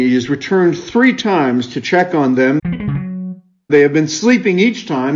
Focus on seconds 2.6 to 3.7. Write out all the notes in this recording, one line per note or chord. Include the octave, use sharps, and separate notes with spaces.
F3
B3
G#3
C#3
F#3